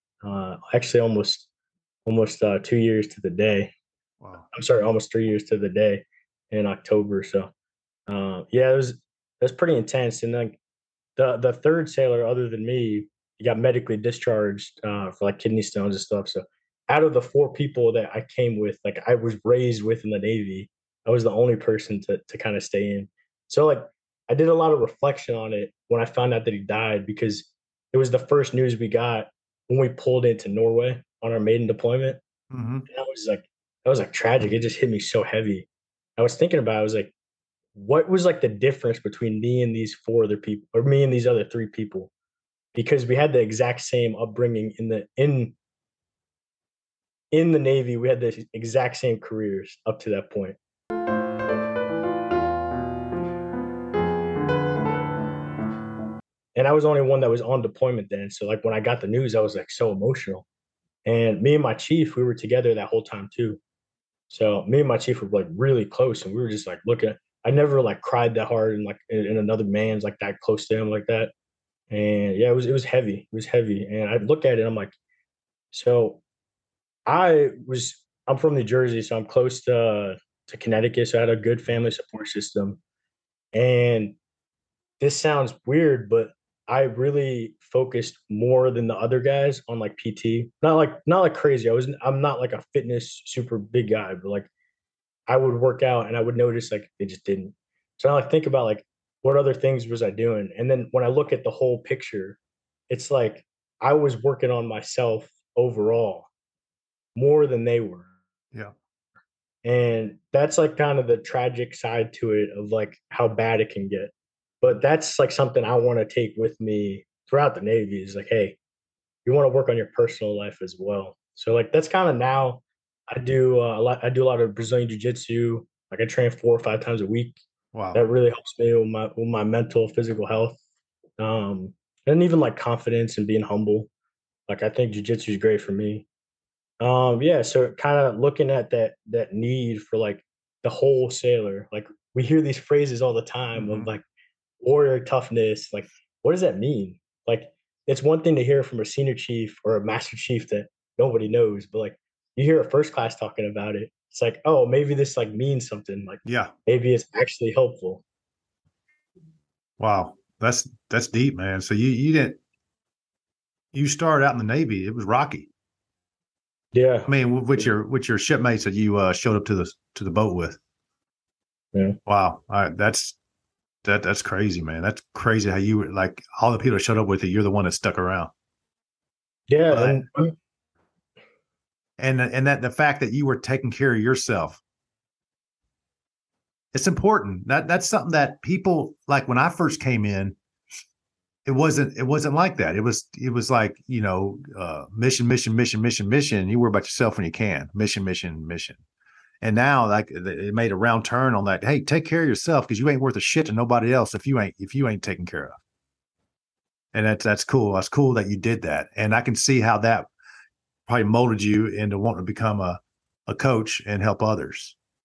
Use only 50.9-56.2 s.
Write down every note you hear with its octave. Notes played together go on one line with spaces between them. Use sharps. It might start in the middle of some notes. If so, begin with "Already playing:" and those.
Already playing: A3 F4
A2 C5
C5
A3 D5
B4
E3
F4
E2 F4
B2
F3
B3
F2 G#4
D3
B4
A2 B4
A4
B4
A2
A2
A2